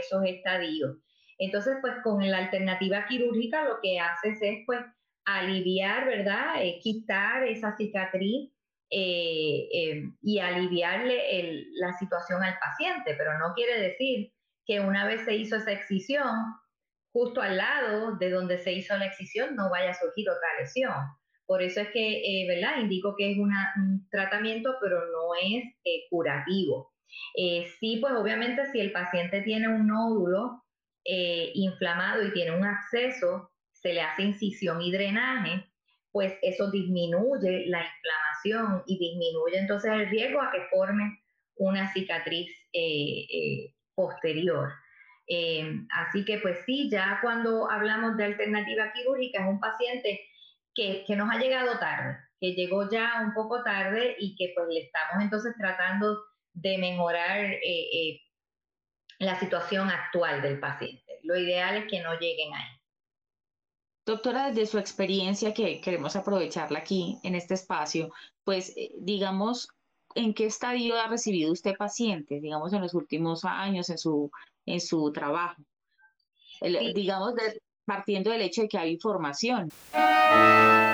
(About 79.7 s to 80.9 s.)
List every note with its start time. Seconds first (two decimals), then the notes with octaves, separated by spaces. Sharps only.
79.94 D#4 D#5 F#5
80.31 A2 E5 A5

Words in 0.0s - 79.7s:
esos estadios. Entonces, pues con la alternativa quirúrgica lo que haces es pues aliviar, ¿verdad? Eh, quitar esa cicatriz eh, y aliviarle la situación al paciente, pero no quiere decir que una vez se hizo esa excisión, justo al lado de donde se hizo la excisión no vaya a surgir otra lesión. Por eso es que, eh, ¿verdad? Indico que es un tratamiento, pero no es eh, curativo. Eh, sí, pues obviamente si el paciente tiene un nódulo inflamado y tiene un absceso, se le hace incisión y drenaje, pues eso disminuye la inflamación y disminuye entonces el riesgo a que forme una cicatriz posterior. Eh, así que pues sí, ya cuando hablamos de alternativa quirúrgica es un paciente que, nos ha llegado tarde, que llegó ya un poco tarde y que pues le estamos entonces tratando de mejorar eh, eh, la situación actual del paciente. Lo ideal es que no lleguen ahí. Doctora, desde su experiencia que queremos aprovecharla aquí en este espacio, pues digamos, ¿en qué estadio ha recibido usted pacientes, digamos, en los últimos años en su en su trabajo. Digamos, partiendo del hecho de que hay información,